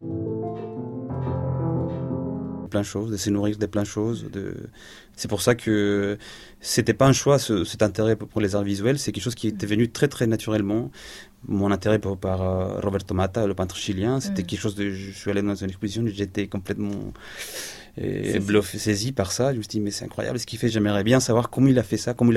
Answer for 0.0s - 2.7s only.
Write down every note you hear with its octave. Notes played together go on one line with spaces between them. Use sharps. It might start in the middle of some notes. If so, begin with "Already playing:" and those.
Already playing: A2 C3 E3
A2
A3
F4
A3
B2
C4
F1
F2
F1
E3
F2
C3
F2
G#3